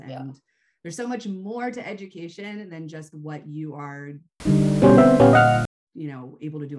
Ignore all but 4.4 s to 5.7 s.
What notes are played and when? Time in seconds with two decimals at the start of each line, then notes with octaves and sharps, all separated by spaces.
4.45 D3 G3 D#4
4.82 B2 G3 C#4 C5
4.97 B3 C4 E5
5.20 A#2 B3 C#4 G4 F5
5.33 D#5 F#5 F6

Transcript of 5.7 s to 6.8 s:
you know, able to do